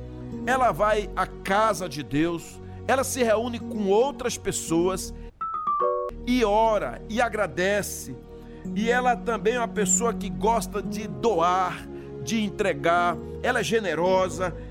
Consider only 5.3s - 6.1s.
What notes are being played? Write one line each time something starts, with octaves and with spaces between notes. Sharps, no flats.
E6
D#6
D6
F#4 B4 D5 C#6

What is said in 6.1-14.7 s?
e ora e agradece. E ela também é uma pessoa que gosta de doar, de entregar, ela é generosa.